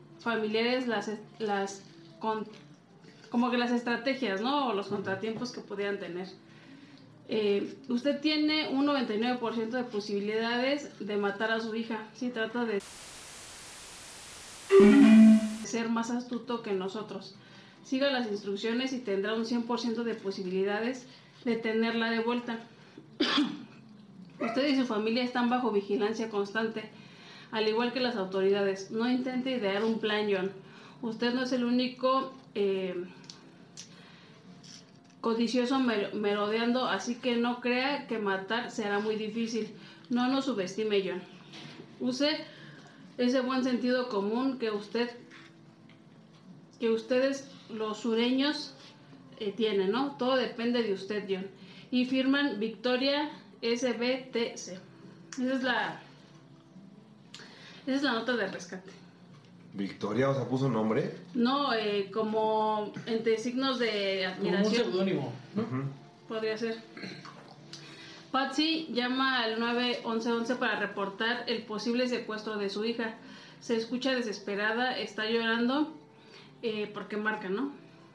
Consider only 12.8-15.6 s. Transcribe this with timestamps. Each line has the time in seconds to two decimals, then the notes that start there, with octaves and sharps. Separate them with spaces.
14.71 G4
14.81 G#3
14.91 C#4
15.01 A3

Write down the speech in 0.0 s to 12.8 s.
familiares las, las con- como que las estrategias, ¿no? O los contratiempos que pudieran tener. Eh, usted tiene un 99% de posibilidades de matar a su hija si trata de